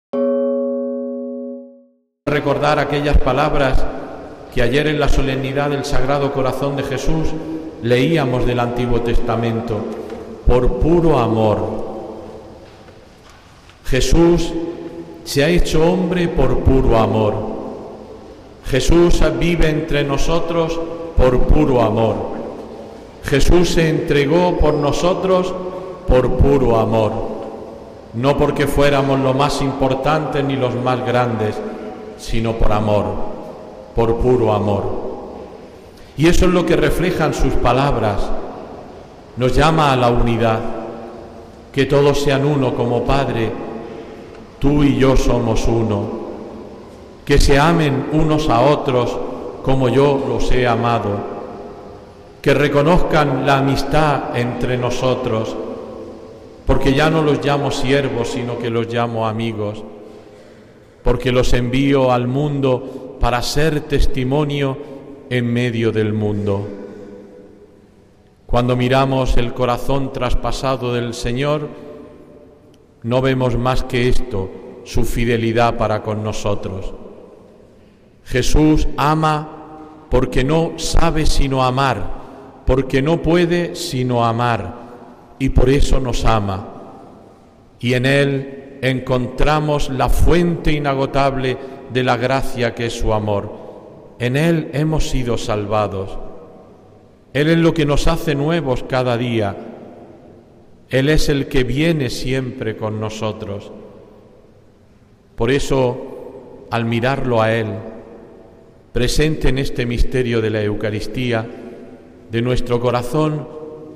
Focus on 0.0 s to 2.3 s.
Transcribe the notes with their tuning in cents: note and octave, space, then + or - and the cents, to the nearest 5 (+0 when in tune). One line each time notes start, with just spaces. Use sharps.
B3 +0 G#4 +0 C#5 -5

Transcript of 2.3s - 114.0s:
recordar aquellas palabras que ayer en la solemnidad del Sagrado Corazón de Jesús leíamos del Antiguo Testamento, por puro amor. Jesús se ha hecho hombre por puro amor. Jesús vive entre nosotros por puro amor. Jesús se entregó por nosotros por puro amor. No porque fuéramos lo más importante ni los más grandes, sino por amor, por puro amor. Y eso es lo que reflejan sus palabras. Nos llama a la unidad, que todos sean uno como Padre, tú y yo somos uno, que se amen unos a otros como yo los he amado, que reconozcan la amistad entre nosotros, porque ya no los llamo siervos, sino que los llamo amigos, porque los envío al mundo para ser testimonio en medio del mundo. Cuando miramos el corazón traspasado del Señor, no vemos más que esto, su fidelidad para con nosotros. Jesús ama porque no sabe sino amar, porque no puede sino amar, y por eso nos ama. Y en Él encontramos la fuente inagotable de la gracia que es su amor. En Él hemos sido salvados. Él es lo que nos hace nuevos cada día. Él es el que viene siempre con nosotros. Por eso, al mirarlo a Él, presente en este misterio de la Eucaristía, de nuestro corazón